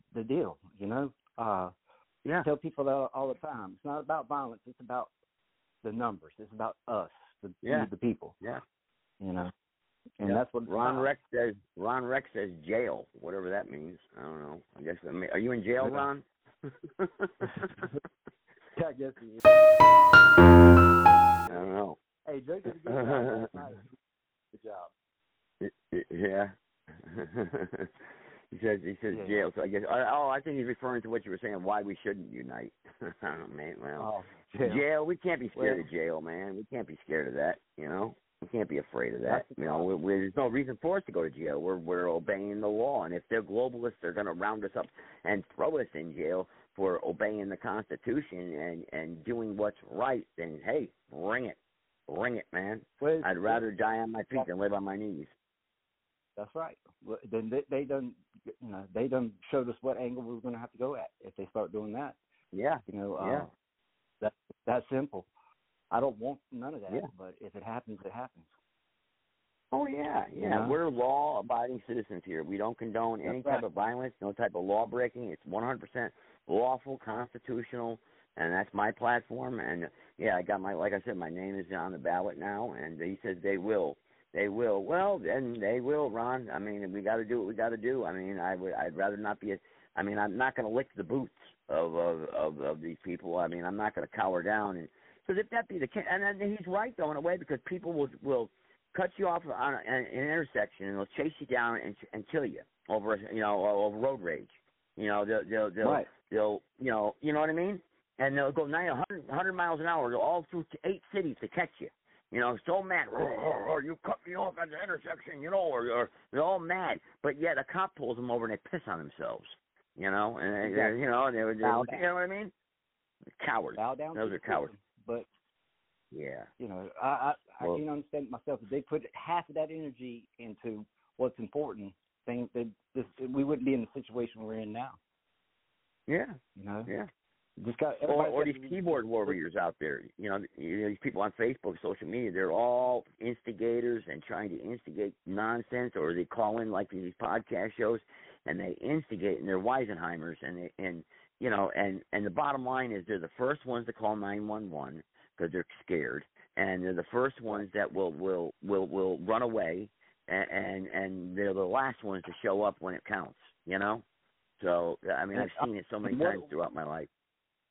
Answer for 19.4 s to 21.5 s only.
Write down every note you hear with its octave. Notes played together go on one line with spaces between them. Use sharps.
D#5
B5
F6
F2
E6
G#5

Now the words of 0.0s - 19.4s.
the deal. You know. Uh, yeah. I tell people that all the time. It's not about violence. It's about the numbers. It's about us, the Yeah. the people. Yeah. You know, and Yeah. that's what Ron about. Rex says. Ron Rex says jail, whatever that means. I don't know. I guess. I mean, are you in jail, Yeah. I guess he is.